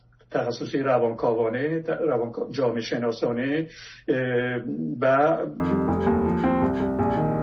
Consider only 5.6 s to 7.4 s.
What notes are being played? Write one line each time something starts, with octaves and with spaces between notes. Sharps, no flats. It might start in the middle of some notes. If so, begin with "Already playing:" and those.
Already playing: F2 D#3
G3
F1
D#2
F3
C4
C2
C2
A#1
D#3